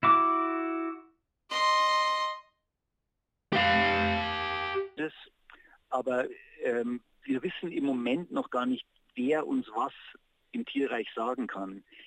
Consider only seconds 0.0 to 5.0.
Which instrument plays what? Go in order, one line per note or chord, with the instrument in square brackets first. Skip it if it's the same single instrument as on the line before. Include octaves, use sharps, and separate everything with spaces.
[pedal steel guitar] E4 F#4 D6
[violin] D#5 C6
[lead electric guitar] G4 F5